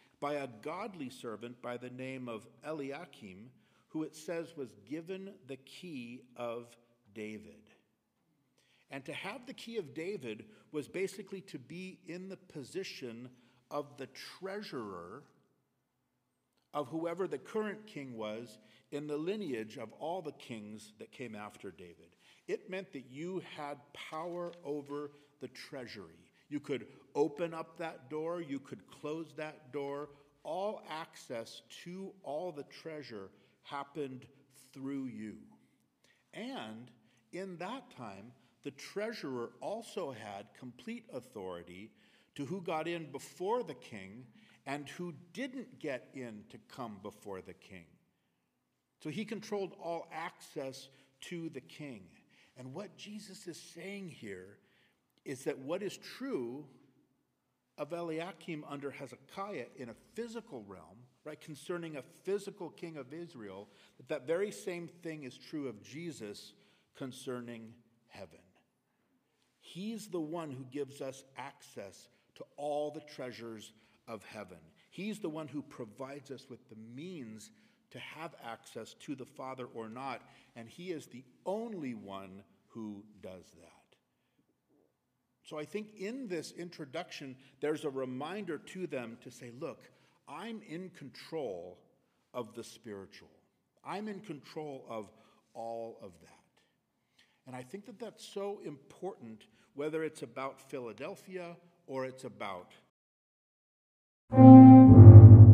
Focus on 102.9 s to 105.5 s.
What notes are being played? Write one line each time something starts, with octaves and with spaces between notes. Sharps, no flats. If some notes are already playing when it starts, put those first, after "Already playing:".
A#2 C4
G1 A2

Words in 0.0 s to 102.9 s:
by a godly servant by the name of Eliakim, who it says was given the key of David. And to have the key of David was basically to be in the position of the treasurer of whoever the current king was in the lineage of all the kings that came after David. It meant that you had power over the treasury. You could open up that door, you could close that door. All access to all the treasure happened through you. And in that time, the treasurer also had complete authority to who got in before the king and who didn't get in to come before the king. So he controlled all access to the king. And what Jesus is saying here is that what is true of Eliakim under Hezekiah in a physical realm, right, concerning a physical king of Israel, that that very same thing is true of Jesus concerning heaven. He's the one who gives us access to all the treasures of heaven. He's the one who provides us with the means to have access to the Father or not, and He is the only one who does that. So I think in this introduction, there's a reminder to them to say, look, I'm in control of the spiritual, I'm in control of all of that. And I think that that's so important, whether it's about Philadelphia or it's about